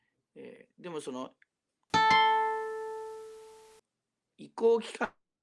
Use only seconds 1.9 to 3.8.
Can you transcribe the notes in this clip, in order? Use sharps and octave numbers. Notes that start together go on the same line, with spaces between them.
A4
C6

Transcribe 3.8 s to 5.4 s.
移行期間っ